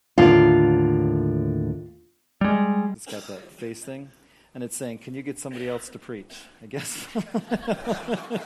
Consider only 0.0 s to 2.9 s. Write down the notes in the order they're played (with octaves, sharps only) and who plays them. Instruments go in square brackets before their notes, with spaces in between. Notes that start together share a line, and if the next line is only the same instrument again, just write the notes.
[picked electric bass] D#2 A2 D3 [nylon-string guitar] F4
[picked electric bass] G3 G#3